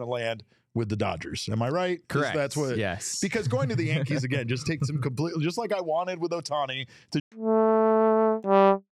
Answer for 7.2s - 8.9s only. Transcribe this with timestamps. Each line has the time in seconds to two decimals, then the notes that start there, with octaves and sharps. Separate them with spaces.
7.34 A3
8.47 G3